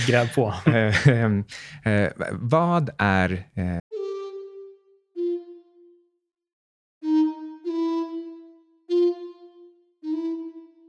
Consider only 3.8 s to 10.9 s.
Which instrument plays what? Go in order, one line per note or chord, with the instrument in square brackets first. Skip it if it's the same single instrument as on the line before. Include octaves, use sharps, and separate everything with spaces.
[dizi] A4
G4
F4
D#4
F4
E4
F4
D#4
E4